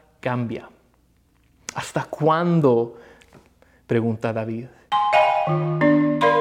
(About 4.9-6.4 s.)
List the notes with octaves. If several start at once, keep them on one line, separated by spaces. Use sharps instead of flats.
G#5 C6
D#5 F5 G5 G#5 B5
D#3 F4
B3 D4 D5
A#4 D5 F5 B5 C6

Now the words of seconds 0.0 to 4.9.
cambia. ¿Hasta cuándo? pregunta David.